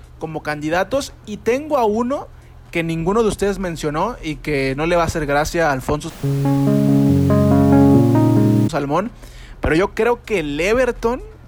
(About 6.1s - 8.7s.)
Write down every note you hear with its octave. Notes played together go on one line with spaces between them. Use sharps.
C#3
C#4
G#3
C#3
F#2
G#3
C#3
C#4
A#2
D#4
G#3